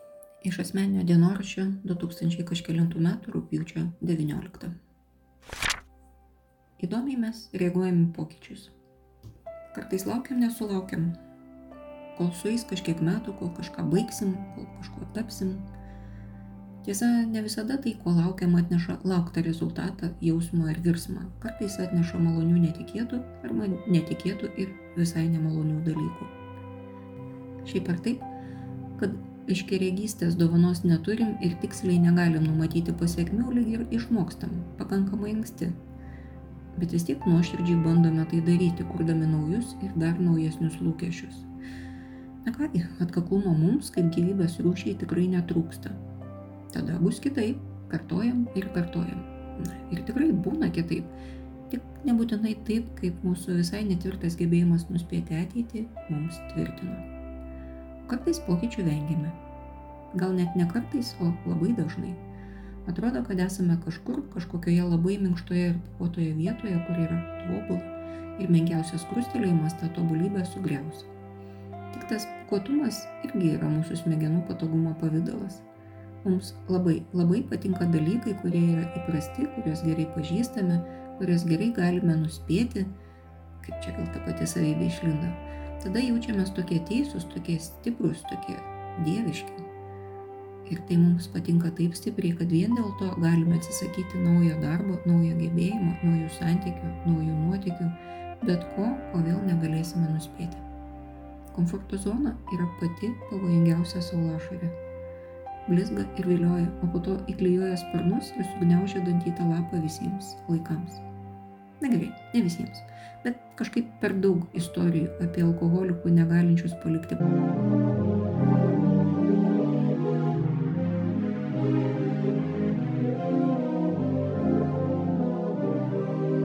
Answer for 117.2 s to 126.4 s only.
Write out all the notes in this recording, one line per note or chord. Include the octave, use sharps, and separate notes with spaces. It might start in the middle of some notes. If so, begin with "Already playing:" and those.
Already playing: D3 F3 C4 F4
B2 G#3 D4
G2 F3 G#3
C3 F3 G#3 D4 G4
G2 D#3 G3 D4
F3 G#3 D4 G4
D3 G#3 B3 D4
D#3 B3 F4 G#4
F2 C3 D#3
G#2 F3 C4
D3 G#3 B3
C3 G3 C4 D#4 G#4
D3 G#3 C4 G4
F2 D#3 G#3 C4
C3 D#3 B3
D3 F3 C4 F4
F3 B3 D#4
G2 D3 G3 C4
F2 D3 G#3 C4 F4
G2 D3 F3 C4
F3 G#3 B3
C3 D#3 G3 D4
D#3 G3 C4 G4